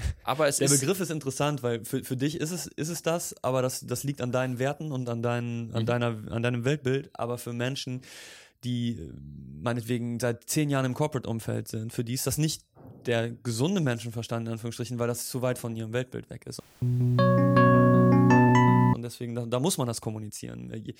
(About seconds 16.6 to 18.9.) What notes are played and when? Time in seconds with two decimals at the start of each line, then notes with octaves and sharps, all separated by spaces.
16.82 B2
17.00 B2
17.19 F#3 C#5
17.38 C#4
17.56 B2 C#5
17.74 B2
17.94 F#3
18.12 C#4
18.30 B2 A5
18.49 B2
18.55 B5
18.68 F#3